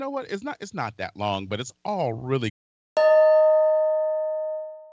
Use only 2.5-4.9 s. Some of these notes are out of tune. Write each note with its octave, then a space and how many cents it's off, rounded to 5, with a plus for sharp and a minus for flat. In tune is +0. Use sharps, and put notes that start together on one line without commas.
D#5 +0 A#5 -45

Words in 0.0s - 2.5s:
know what? It's not it's not that long, but it's all really